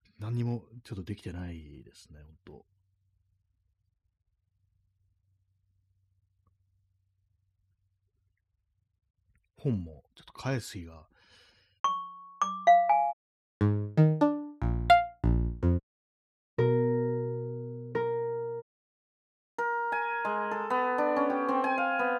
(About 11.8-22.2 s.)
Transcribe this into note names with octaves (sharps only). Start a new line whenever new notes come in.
C#6
D6
F5
G#5
G#2
D#3
D4
A#1
F5
A#1
F2
B2 A#4
A#4
A#4
G#5
G#3
A4
B3
D4
C#4
G4
C4
G#5
F5
B3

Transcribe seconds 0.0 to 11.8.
何にもちょっとできてないですね、本当本もちょっと返す日が